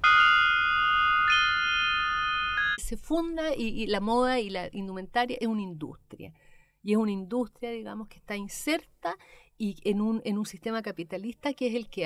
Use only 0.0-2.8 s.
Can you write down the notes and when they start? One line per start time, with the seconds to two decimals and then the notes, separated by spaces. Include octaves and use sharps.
0.04 D#6 F6 F#6 C7 D#7
0.17 F6 F7
1.28 A6 D#7 G7
2.57 G#6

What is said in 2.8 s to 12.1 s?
se funda y, la moda y la indumentaria es una industria. Y es una industria, digamos, que está inserta y en un, en un sistema capitalista que es el que